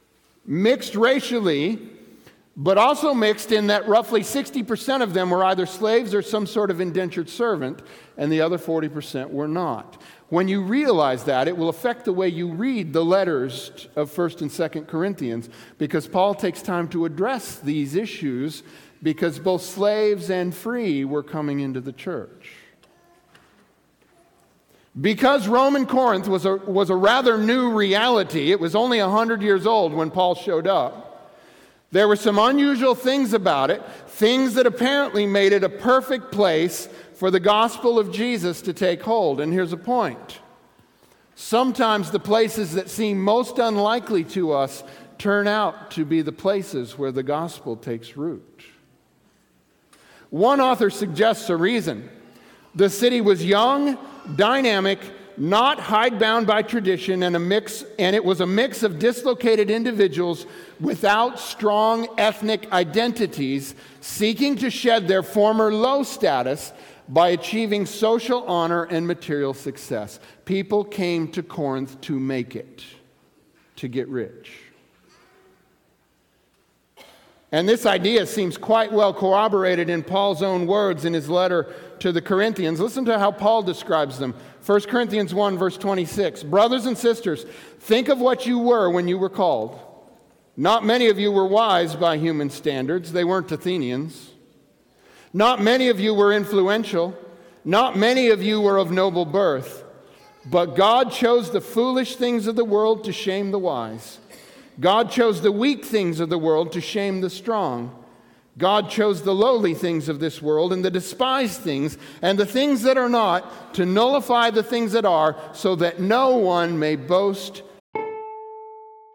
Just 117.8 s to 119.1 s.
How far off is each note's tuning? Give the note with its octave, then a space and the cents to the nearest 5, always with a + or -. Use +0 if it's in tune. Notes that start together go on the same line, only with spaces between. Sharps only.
A4 -10